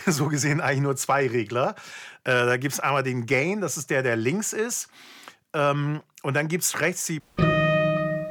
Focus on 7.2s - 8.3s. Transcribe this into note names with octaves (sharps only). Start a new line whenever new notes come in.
D#3 F3 F#3 D#5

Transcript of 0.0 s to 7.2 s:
so gesehen eigentlich nur zwei Regler. Äh, da gibt es einmal den Gain, das ist der, der links ist. Ähm, und dann gibt es rechts die